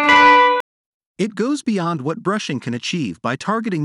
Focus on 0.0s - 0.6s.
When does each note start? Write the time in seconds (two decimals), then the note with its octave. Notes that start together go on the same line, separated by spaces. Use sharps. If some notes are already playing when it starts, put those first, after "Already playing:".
Already playing: D4
0.09 B4